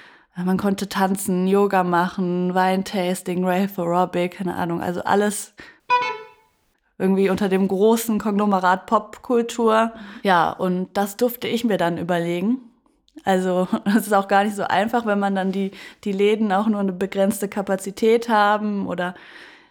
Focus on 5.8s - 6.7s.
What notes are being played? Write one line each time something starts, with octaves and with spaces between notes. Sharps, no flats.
B4
A4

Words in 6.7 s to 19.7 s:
irgendwie unter dem großen Konglomerat Popkultur. Ja, und das durfte ich mir dann überlegen. Also es ist auch gar nicht so einfach, wenn man dann die, die Läden auch nur eine begrenzte Kapazität haben oder